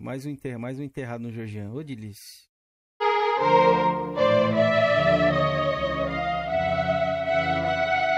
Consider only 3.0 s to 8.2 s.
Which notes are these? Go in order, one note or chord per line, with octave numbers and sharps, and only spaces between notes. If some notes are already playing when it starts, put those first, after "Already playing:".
Already playing: G#4 A#4
D2 D3 F3 A#4 C5
A#1 A2 E3 C5 D5
D5 E5
D#2 D3 F3
C#5 D#5
C#2 C#3 E3
D#5 F5
F2 C#3 F3 E5 F#5
F2 C#3 E3 E5 F#5
E5 F#5